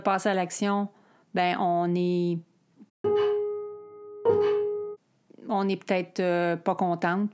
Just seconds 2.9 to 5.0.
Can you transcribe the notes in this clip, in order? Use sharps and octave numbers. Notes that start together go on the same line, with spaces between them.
G#4
A#4
G#4